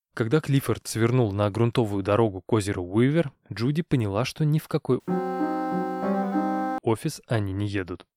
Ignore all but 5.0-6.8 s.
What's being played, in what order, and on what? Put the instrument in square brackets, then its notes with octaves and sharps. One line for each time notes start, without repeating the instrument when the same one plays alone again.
[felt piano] F#3 [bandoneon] C4
[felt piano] D#4
F#3
[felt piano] G3 [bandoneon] C#4
[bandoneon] C4
B3
[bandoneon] C4 [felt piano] D#4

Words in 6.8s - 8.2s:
офис они не едут.